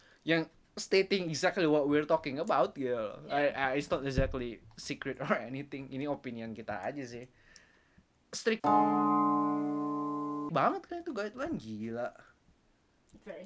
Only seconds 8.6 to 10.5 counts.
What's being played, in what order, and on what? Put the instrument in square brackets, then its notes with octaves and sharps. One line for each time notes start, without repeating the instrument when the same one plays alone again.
[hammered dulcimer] D3 G#3